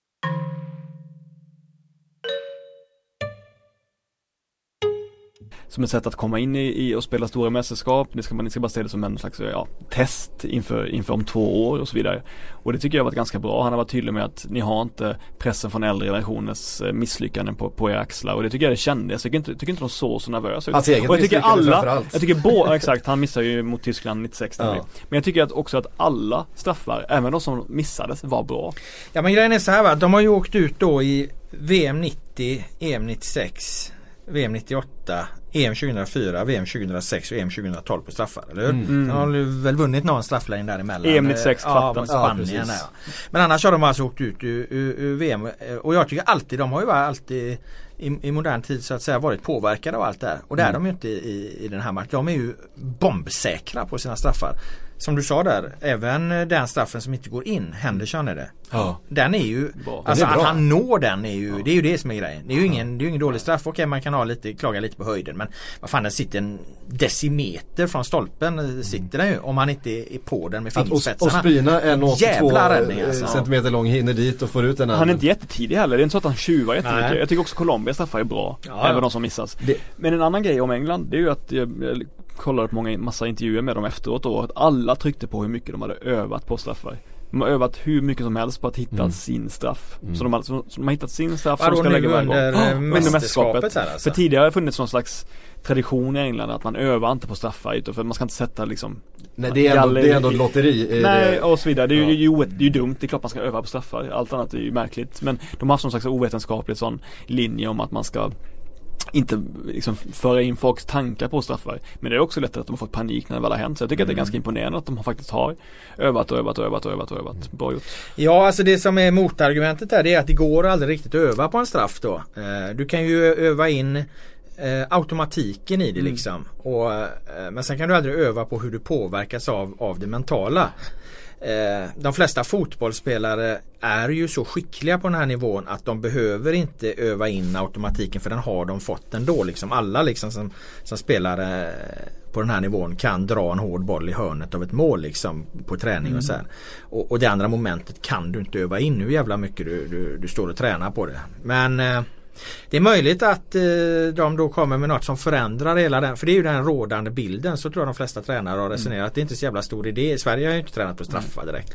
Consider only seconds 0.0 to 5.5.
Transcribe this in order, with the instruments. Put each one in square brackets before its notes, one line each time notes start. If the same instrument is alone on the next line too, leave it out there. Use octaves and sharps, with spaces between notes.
[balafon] D3 E3 C6
A#4 C#5
[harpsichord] D5
G#4